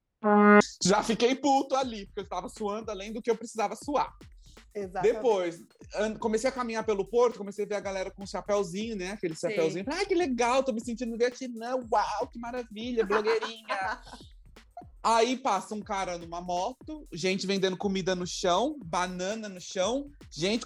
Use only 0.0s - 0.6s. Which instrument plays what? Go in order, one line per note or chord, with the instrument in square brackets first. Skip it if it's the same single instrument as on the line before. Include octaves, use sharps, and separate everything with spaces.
[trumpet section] G#3